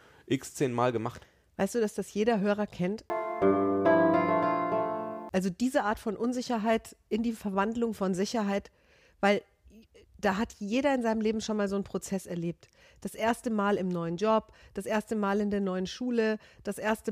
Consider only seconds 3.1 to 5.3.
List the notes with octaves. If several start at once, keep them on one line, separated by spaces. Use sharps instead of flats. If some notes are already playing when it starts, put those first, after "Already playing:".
Already playing: A3 F4
G2
F3 E4
F4
A3
F4
A3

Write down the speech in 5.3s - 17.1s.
Also diese Art von Unsicherheit in die Verwandlung von Sicherheit, weil da hat jeder in seinem Leben schon mal so einen Prozess erlebt. Das erste Mal im neuen Job, das erste Mal in der neuen Schule, das erste